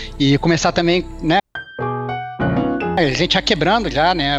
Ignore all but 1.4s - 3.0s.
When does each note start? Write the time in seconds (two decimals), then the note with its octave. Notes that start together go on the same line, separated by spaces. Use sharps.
1.55 G6
1.79 B2 G#4 D6
2.09 F#5
2.39 E1 A#1 C#3 F#6
2.56 B3 C#4 D#4 F4
2.80 F2 G#4 E7